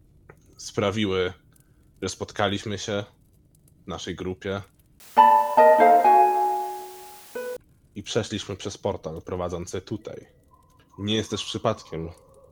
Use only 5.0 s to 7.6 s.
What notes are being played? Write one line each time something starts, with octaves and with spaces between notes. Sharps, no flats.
D5 A5 B5
A#4 D#5 A5
D#4 A4 C5 F5
F#4 G#5
B4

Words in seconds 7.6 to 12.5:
i przeszliśmy przez portal prowadzący tutaj. Nie jest też przypadkiem,